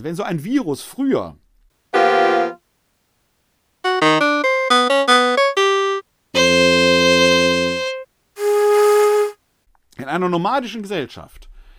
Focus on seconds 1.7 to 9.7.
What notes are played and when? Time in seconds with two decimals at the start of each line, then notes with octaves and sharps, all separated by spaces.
1.94 F3 A#3 B3 F4 G4
3.84 F#4
4.02 D#3
4.21 D4
4.44 C5
4.70 B3
4.90 C#4
5.08 B3
5.37 C#5
5.57 G4
6.35 F2 C5
8.38 G#4